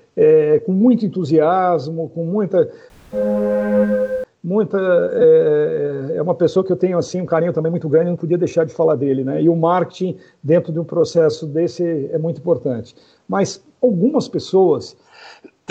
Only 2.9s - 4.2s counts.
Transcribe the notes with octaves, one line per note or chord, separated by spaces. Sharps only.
G#3 C5